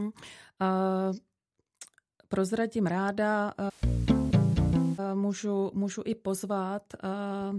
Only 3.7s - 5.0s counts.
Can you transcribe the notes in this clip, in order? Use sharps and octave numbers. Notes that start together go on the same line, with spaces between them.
A#1
D2 A3 C4
A2 C#3 E3 G3
A#1 F2 D3
E3 C4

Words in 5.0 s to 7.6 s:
můžu, můžu i pozvat